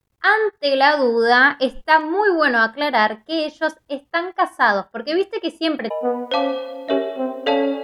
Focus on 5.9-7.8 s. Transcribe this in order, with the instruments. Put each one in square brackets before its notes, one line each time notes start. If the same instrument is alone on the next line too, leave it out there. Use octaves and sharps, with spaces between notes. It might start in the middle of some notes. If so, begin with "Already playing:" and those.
Already playing: [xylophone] A#4 D#5 G#5 B5
[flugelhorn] B3
[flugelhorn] C#4 [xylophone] C5 F5 A5 D6
[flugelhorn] C#4 [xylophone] G4 A#4 C#5 E5
[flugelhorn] C4
[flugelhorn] C#4 [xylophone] A4 D5 F5 A5